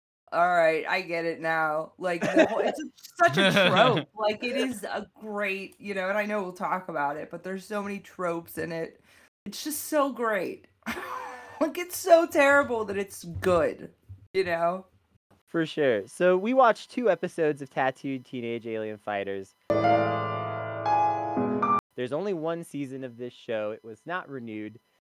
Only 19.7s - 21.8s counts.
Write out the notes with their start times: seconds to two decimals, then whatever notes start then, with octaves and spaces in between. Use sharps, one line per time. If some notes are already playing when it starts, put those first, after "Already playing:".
Already playing: A2 E3 G#3 D5
19.84 F5
20.86 G#5
21.37 B2 G#3
21.62 D6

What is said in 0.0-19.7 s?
All right, I get it now. Like the whole, it's such a trope. Like it is a great, you know, and I know we'll talk about it, but there's so many tropes in it. It's just so great. like it's so terrible that it's good, you know. For sure. So we watched two episodes of Tattooed Teenage Alien Fighters.